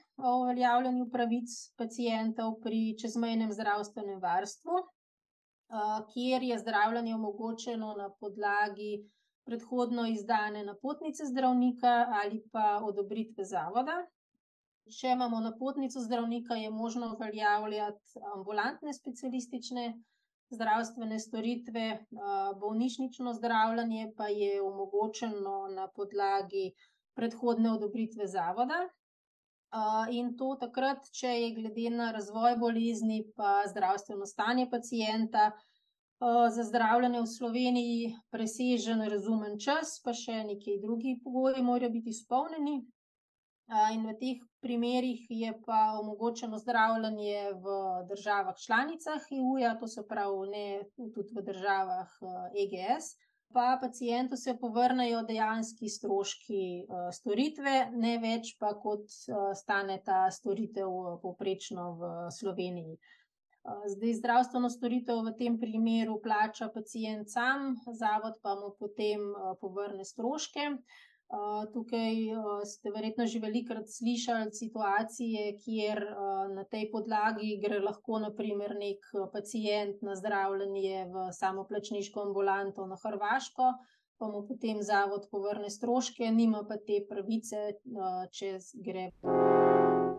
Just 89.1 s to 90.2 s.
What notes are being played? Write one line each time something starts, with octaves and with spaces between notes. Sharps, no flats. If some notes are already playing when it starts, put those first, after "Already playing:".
C3 F3 C4 D#4 F#4 G#4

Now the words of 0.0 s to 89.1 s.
o uveljavljanju pravic pacientov pri čezmejnem zdravstvenem varstvu, kjer je zdravljenje omogočeno na podlagi predhodno izdane napotnice zdravnika ali pa odobritve zavoda. Če imamo napotnico zdravnika, je možno uveljavljati ambulantne specialistične zdravstvene storitve, bolnišnično zdravljenje pa je omogočeno na podlagi predhodne odobritve zavoda. In to takrat, če je glede na razvoj bolezni pa zdravstveno stanje pacienta, za zdravljenje v Sloveniji presežen razumen čas pa še neki drugi pogoji morajo biti izpolnjeni. in v teh primerih je pa omogočeno zdravljenje v državah članicah EU-ja, to se pravi, ne, tudi v državah, EGS. Pa pacientu se povrnejo dejanski stroški, storitve, ne več pa, kot, stane ta storitev povprečno v Sloveniji. zdaj zdravstveno storitev v tem primeru plača pacient sam, zavod pa mu potem, povrne stroške. Tukaj, ste verjetno že velikokrat slišali situacije, kjer, na tej podlagi gre lahko na primer neki pacient na zdravljenje v samoplačniško ambulanto na Hrvaško, pa mu potem zavod povrne stroške, nima pa te pravice, če gre